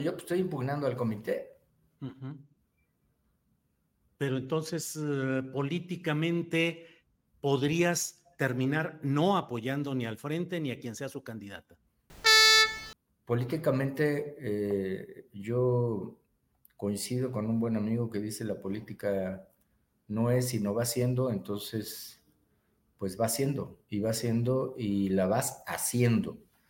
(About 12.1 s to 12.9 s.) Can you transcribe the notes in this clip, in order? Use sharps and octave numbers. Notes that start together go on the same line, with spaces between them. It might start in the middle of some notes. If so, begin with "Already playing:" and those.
A4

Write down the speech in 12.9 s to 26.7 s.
Políticamente, eh, yo coincido con un buen amigo que dice la política no es sino va siendo, entonces, pues va siendo y va siendo y la vas haciendo.